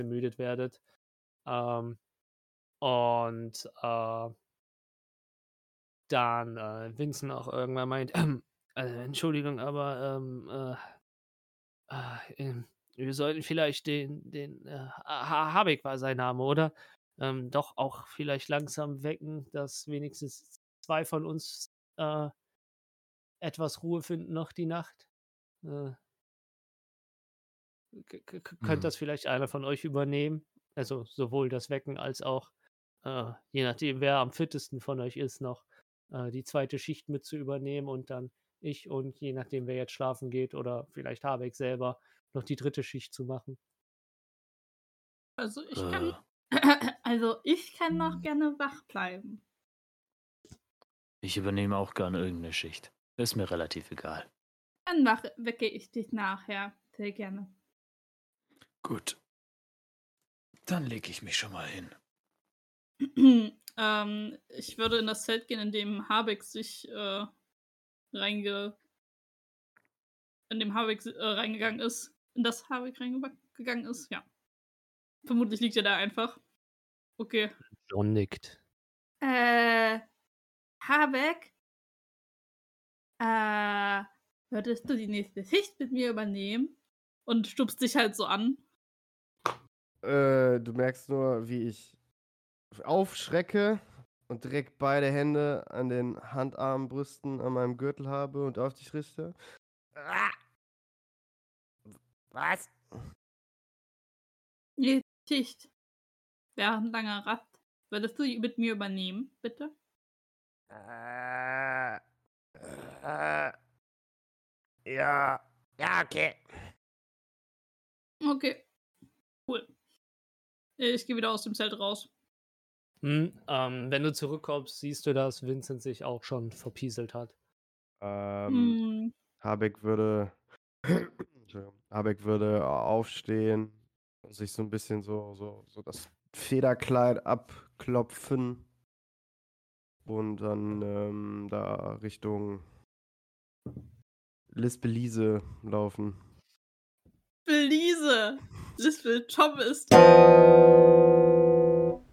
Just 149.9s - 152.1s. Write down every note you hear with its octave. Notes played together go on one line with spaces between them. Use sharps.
E2 F3 B3 D#5